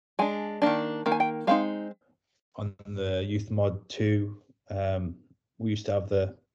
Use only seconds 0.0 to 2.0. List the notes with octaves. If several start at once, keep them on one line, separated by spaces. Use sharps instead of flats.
G#3 D4 G#5
D#3 A#3 D4
D#3 A#3
G#5
G5
G#3 C4 D#4 F5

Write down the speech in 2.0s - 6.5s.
on the youth mod two. Um, we used to have the